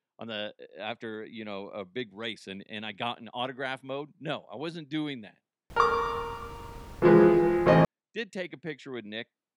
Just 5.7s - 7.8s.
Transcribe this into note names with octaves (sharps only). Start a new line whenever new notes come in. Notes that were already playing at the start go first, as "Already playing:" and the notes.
A#4 D6
E3 F3 G#3 B4
A1 E3 C4 D#5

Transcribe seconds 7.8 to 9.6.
Did take a picture with Nick